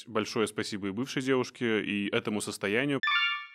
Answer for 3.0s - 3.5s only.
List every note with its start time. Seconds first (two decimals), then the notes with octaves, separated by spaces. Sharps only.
3.03 A6
3.07 D6
3.11 C#6
3.15 F6